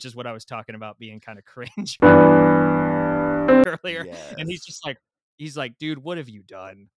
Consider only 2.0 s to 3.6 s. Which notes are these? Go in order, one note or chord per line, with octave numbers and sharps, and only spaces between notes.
G2 E3 B3
C4